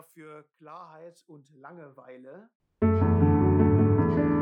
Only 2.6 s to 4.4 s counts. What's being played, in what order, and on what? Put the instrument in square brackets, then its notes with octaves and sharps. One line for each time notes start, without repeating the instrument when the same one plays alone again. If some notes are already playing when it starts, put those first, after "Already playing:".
[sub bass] F#2 [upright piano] A3
[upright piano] E2
D3
[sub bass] F#2 [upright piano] F#3
[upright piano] A3
[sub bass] G#2
[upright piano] A3
E2
D4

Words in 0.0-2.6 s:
für Klarheit und Langeweile